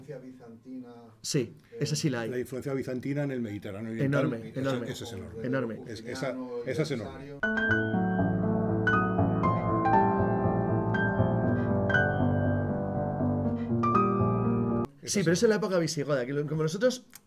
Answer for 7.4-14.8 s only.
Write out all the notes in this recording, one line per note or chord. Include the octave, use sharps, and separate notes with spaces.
A3 F#6
G6
A2 F#6
F#3
A1
A3
A2
F#6
F#3 D#6
A1
A#1 C6
A2
G5
G3 A5
A#1
A#1
A2
G3 G6
A#1
G1
G2
G6
D3 F#6
G1
G1
G2
D3
G1
A#3
A#2
D6
G3 D#6
A#1
A#3
A#2